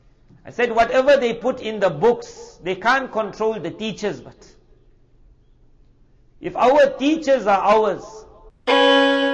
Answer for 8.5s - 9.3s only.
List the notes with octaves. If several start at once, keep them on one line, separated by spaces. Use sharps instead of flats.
C#4 B4